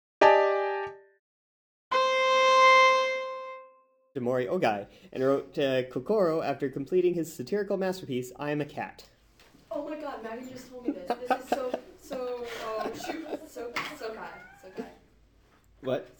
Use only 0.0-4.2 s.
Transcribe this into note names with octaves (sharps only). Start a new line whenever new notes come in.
G4 D5 D#5 G#5 A5
C5 C6